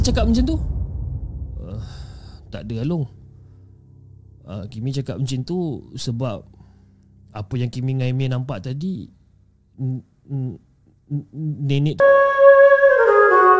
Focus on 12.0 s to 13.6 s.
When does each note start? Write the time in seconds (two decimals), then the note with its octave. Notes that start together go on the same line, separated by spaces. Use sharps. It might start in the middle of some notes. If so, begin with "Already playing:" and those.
Already playing: C#5
12.89 C5
12.97 A#4
13.07 G#4
13.30 F#4